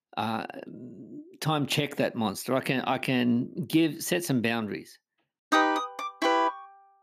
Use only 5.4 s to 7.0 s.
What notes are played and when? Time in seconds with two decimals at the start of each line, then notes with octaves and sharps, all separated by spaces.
5.52 D#4 G4 B4 D#6
5.76 D#6
5.99 D6
6.22 E4 G4 B4 C#6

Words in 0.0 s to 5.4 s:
uh, time check that monster. I can I can give set some boundaries